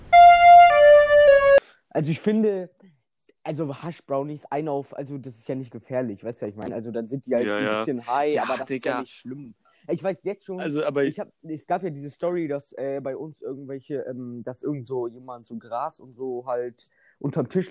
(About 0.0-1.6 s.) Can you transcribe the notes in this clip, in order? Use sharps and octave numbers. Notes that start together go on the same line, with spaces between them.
F5
D5
C#5